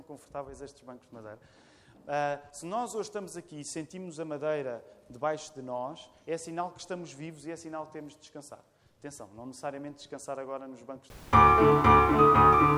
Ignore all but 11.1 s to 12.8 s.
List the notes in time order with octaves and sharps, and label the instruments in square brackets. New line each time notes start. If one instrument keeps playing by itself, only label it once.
[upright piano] D2 D6
D3 A3
D2 D6
D3 A3
D#6
D2 D#6
D6
D3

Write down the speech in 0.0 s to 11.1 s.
confortáveis estes bancos de madeira. Uh, se nós hoje estamos aqui e sentimos a madeira debaixo de nós, é sinal que estamos vivos e é sinal que temos de descansar. Atenção, não necessariamente descansar agora nos bancos